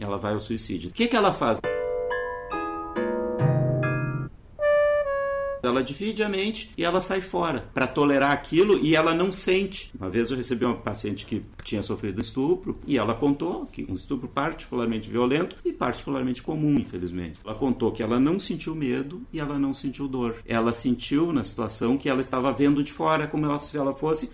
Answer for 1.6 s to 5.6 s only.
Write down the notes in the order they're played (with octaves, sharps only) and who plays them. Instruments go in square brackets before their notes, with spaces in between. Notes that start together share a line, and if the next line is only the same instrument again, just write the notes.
[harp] A4 B4 D5 F5 C6
B5 C6 G#6 A6
E4 G#4 G#5 D#6 E7
G#3 A#3 F4 B4 C#5
G1 C3 D#3 D#5
D6 E6 F6 G#6 C7 D#7
[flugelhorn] D5
C#5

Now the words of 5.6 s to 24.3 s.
Ela divide a mente e ela sai fora para tolerar aquilo e ela não sente. Uma vez eu recebi uma paciente que tinha sofrido estupro e ela contou que um estupro particularmente violento e particularmente comum, infelizmente. Ela contou que ela não sentiu medo e ela não sentiu dor. Ela sentiu na situação que ela estava vendo de fora como ela, se ela fosse